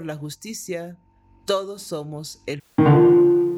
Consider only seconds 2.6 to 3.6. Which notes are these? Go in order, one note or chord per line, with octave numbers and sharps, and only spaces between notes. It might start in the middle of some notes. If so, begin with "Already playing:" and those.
D#3
D3
F3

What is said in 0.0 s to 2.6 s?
la justicia, todos somos el